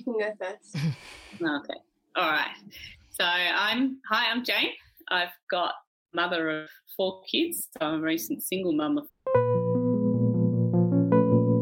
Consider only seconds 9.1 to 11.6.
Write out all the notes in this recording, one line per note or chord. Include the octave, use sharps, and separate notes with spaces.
C5
A#2 B4
F3
B3
G#3
A#2
F3
A#2
F3
C#4
A3 B4
A#2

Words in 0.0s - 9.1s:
can go first. Okay. All right. So I'm hi, I'm Jane. I've got mother of four kids. So I'm a recent single mum of